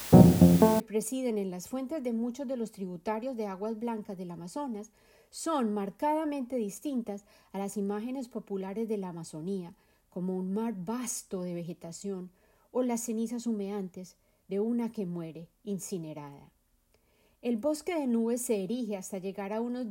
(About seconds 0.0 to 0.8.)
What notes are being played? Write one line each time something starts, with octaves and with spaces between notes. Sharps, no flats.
E2 G#2 B2 D#3 F#3
F2
F2
A3